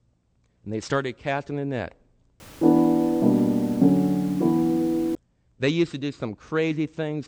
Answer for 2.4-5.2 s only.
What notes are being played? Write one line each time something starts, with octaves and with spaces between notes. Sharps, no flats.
E3 B3 D4
B2 G3 A#3 D4
D3 F#3 C#4
E3 B3 E4